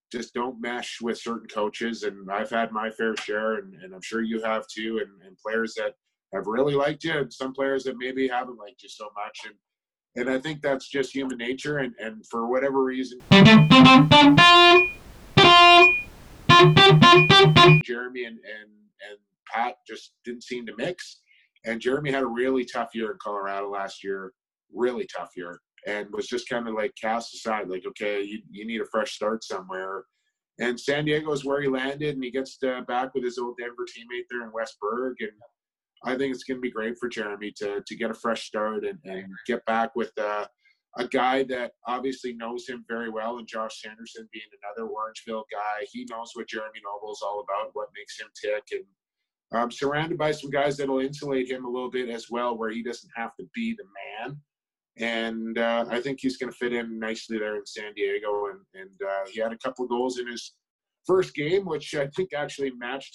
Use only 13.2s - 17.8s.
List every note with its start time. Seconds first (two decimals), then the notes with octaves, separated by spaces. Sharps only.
13.32 G3
13.45 A3
13.71 C4
13.85 C4
14.12 D4
14.38 F4
15.38 G4
15.44 F4
16.50 F4
16.77 G4
17.03 F4
17.30 G4
17.57 F4